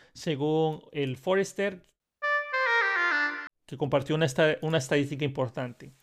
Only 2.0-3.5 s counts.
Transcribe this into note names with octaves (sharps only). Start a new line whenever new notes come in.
D5
C5
A#4
G4
F4
D4